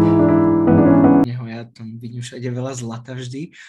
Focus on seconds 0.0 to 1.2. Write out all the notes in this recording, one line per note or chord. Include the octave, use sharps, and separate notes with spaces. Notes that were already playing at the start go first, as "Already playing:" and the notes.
Already playing: G#2 E3 E4
D4
E4
G#2 E3 B3
D4
C#4
B3